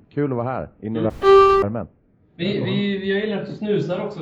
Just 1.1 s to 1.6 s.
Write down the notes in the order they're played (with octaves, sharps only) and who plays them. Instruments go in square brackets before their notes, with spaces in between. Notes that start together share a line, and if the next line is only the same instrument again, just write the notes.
[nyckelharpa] G4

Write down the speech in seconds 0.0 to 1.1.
Kul att vara här. In i Mm.